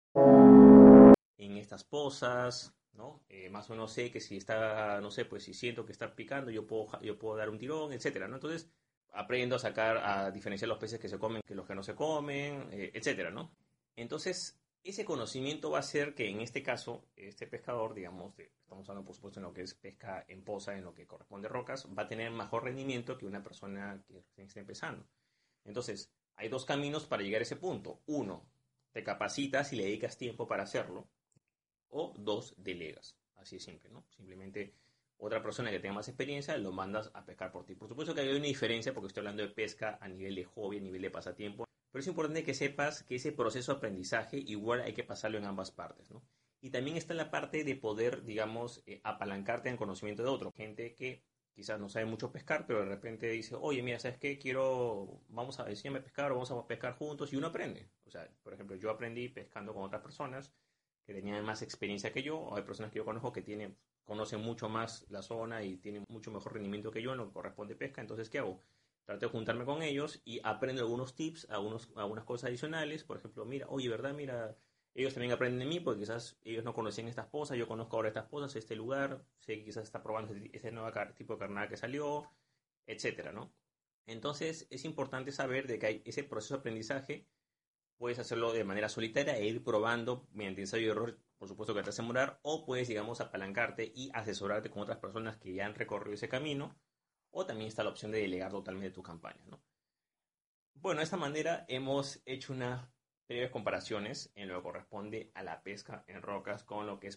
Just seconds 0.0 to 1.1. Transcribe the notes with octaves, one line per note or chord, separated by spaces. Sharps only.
C#3 E3 G#3 C4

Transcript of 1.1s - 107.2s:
en estas pozas, ¿no? Eh, más o menos sé que si está, no sé, pues si siento que está picando, yo puedo, yo puedo dar un tirón, etcétera, ¿no? Entonces, aprendo a sacar, a diferenciar los peces que se comen que los que no se comen, eh, etcétera, ¿no? Entonces, ese conocimiento va a ser que en este caso, este pescador, digamos, estamos hablando por supuesto en lo que es pesca en poza, en lo que corresponde a rocas, va a tener mejor rendimiento que una persona que recién está empezando. Entonces, hay dos caminos para llegar a ese punto. Uno, te capacitas y le dedicas tiempo para hacerlo. O dos, delegas. Así de simple, ¿no? Simplemente otra persona que tenga más experiencia lo mandas a pescar por ti. Por supuesto que hay una diferencia porque estoy hablando de pesca a nivel de hobby, a nivel de pasatiempo. Pero es importante que sepas que ese proceso de aprendizaje igual hay que pasarlo en ambas partes, ¿no? Y también está la parte de poder, digamos, eh, apalancarte en conocimiento de otro. Gente que quizás no sabe mucho pescar, pero de repente dice, oye, mira, ¿sabes qué? Quiero, vamos a enseñarme a pescar o vamos a pescar juntos y uno aprende. O sea, por ejemplo, yo aprendí pescando con otras personas que tenían más experiencia que yo, o hay personas que yo conozco que tienen, conocen mucho más la zona y tienen mucho mejor rendimiento que yo en lo que corresponde pesca, entonces, ¿qué hago? Trato de juntarme con ellos y aprendo algunos tips, algunos, algunas cosas adicionales. Por ejemplo, mira, oye, ¿verdad? Mira, ellos también aprenden de mí porque quizás ellos no conocían estas cosas, yo conozco ahora estas cosas, este lugar, sé que quizás está probando este, este nuevo tipo de carnada que salió, etcétera, ¿no? Entonces es importante saber de que hay ese proceso de aprendizaje, puedes hacerlo de manera solitaria e ir probando mediante ensayo y error, por supuesto que te hace morar, o puedes, digamos, apalancarte y asesorarte con otras personas que ya han recorrido ese camino o también está la opción de delegar totalmente tu campaña. ¿no? Bueno, de esta manera hemos hecho unas breves comparaciones en lo que corresponde a la pesca en rocas con lo que es